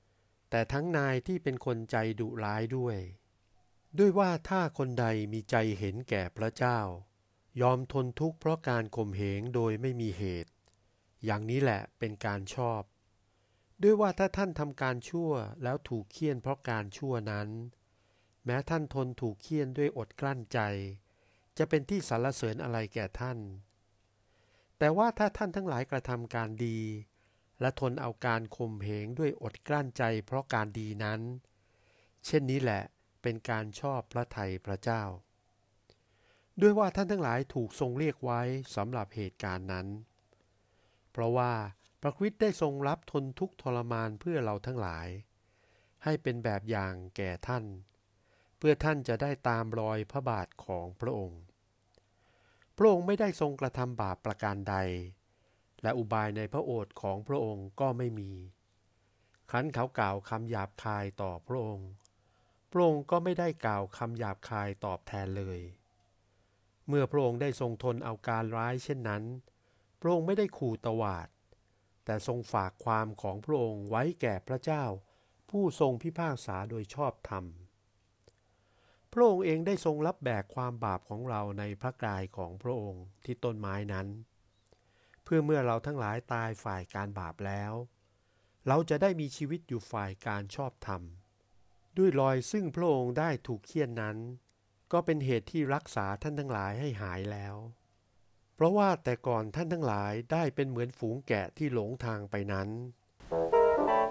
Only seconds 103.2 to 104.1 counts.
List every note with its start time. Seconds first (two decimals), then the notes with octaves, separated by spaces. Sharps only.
103.31 E2
103.52 G#3 E4 A#4
103.76 E3 F3 G3 G#3 D4
103.88 D3 A3 C#5 G5 A5 B5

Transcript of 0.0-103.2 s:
แต่ทั้งนายที่เป็นคนใจดุร้ายด้วยด้วยว่าถ้าคนใดมีใจเห็นแก่พระเจ้ายอมทนทุกข์เพราะการข่มเหงโดยไม่มีเหตุอย่างนี้แหละเป็นการชอบด้วยว่าถ้าท่านทำการชั่วแล้วถูกเคี่ยนเพราะการชั่วนั้นแม้ท่านทนถูกเคี่ยนด้วยอดกลั้นใจจะเป็นที่สรรเสริญอะไรแก่ท่านแต่ว่าถ้าท่านทั้งหลายกระทำการดีและทนเอาการข่มเหงด้วยอดกลั้นใจเพราะการดีนั้นเช่นนี้แหละเป็นการชอบพระไทยพระเจ้าด้วยว่าท่านทั้งหลายถูกทรงเรียกไว้สำหรับเหตุการณ์นั้นเพราะว่าพระคริสต์ได้ทรงรับทนทุกทรมานเพื่อเราทั้งหลายให้เป็นแบบอย่างแก่ท่านเพื่อท่านจะได้ตามรอยพระบาทของพระองค์พระองค์ไม่ได้ทรงกระทำบาปประการใดและอุบายในพระโอษฐ์ของพระองค์ก็ไม่มีครั้นเขากล่าวคำหยาบคายต่อพระองค์พระองค์ก็ไม่ได้กล่าวคำหยาบคายตอบแทนเลยเมื่อพระองค์ได้ทรงทนเอาการร้ายเช่นนั้นพระองค์ไม่ได้ขู่ตวาดแต่ทรงฝากความของพระองค์ไว้แก่พระเจ้าผู้ทรงพิพากษาโดยชอบธรรมพระองค์เองได้ทรงรับแบกความบาปของเราในพระกายของพระองค์ที่ต้นไม้นั้นเพื่อเมื่อเราทั้งหลายตายฝ่ายการบาปแล้วเราจะได้มีชีวิตอยู่ฝ่ายการชอบธรรมด้วยรอยซึ่งพระองค์ได้ถูกเคี่ยนนั้นก็เป็นเหตุที่รักษาท่านทั้งหลายให้หายแล้วเพราะว่าแต่ก่อนท่านทั้งหลายได้เป็นเหมือนฝูงแกะที่หลงทางไปนั้น